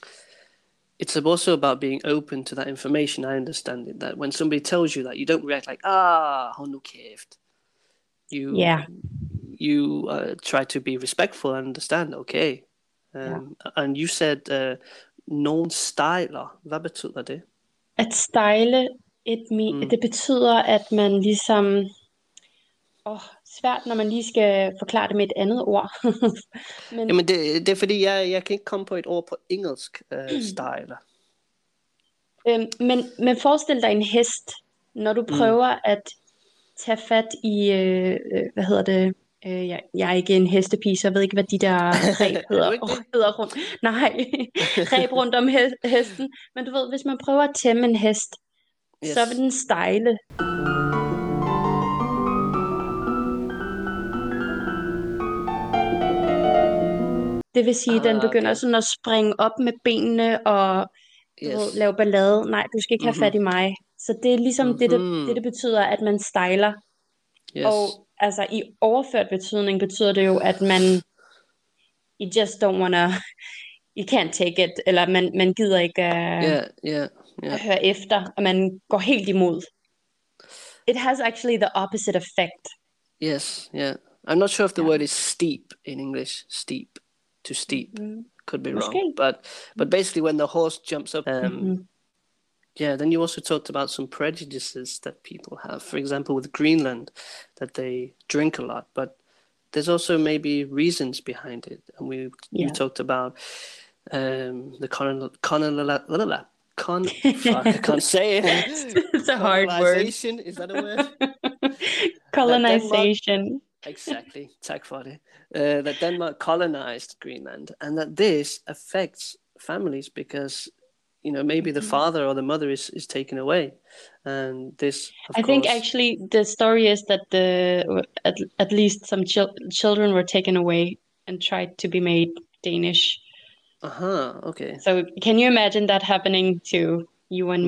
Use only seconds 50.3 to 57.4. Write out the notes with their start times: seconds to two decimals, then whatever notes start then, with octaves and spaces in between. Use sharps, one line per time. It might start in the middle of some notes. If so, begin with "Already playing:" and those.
50.39 F3 E6 F#6
50.58 D3
50.66 D#6 F6
50.75 D3
50.92 A3 B5 C#6
51.11 F3
51.28 D3
51.42 C6
51.46 G3 A5 B5
51.64 D3 A#5 C6
51.74 B5
51.82 D3 A#5 C6
52.00 B3 C6 D6
52.17 G3
52.26 C#6 D#6
52.35 D3
52.54 F#3 D6 E6
52.71 E4
52.80 D6 E6
52.88 B2
53.02 F6
53.07 B3 D6 E6
53.25 F#3
53.42 E4
53.50 G6
53.60 G3 E6 F#6
53.78 E4
53.87 E6 F#6
53.95 A#2
54.13 B3 E6 F#6
54.31 G3 G#6
54.40 F6 G6
54.49 E4
54.60 G6
54.66 F3 E6 F#6
54.85 A#2
55.03 A#2
55.20 A3 C#6 D#6
55.38 F3
55.47 G5 A5
55.56 A#2
55.73 A3 F5 G5
55.92 F3
56.01 E5 F#5
56.09 F3
56.23 E5
56.27 D4 D#5 F5
56.44 A3 F#5
56.54 D#5 F5
56.63 F3
56.81 F3
56.99 B3
57.16 A#2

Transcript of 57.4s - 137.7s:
Det vil sige, at den ah, begynder okay. sådan at springe op med benene og yes. ved, lave ballade. Nej, du skal ikke have mm-hmm. fat i mig. Så det er ligesom mm-hmm. det, det, mhm. det, det betyder, at man stejler. Yes. Og altså i overført betydning betyder det jo, at man you just don't wanna, you can't take it, eller man, man gider ikke uh, yeah, yeah, yeah. at høre efter, og man går helt imod. It has actually the opposite effect. Yes, yeah. I'm not sure if the yeah. word is steep in English. Steep to steep mm-hmm. could be wrong, but but basically when the horse jumps up, um, mm-hmm. yeah. Then you also talked about some prejudices that people have. For example, with Greenland, that they drink a lot, but there's also maybe reasons behind it, and we yeah. you talked about um, the colonial colonial. Con, fuck, I can't say it. it's a hard word. Is that a word? Colonization exactly. Tak for det. Uh, that Denmark colonized Greenland and that this affects families because you know maybe the mm-hmm. father or the mother is is taken away and this i course... think actually the story is that the at, at least some chil- children were taken away and tried to be made danish uh-huh okay so can you imagine that happening to you and mm.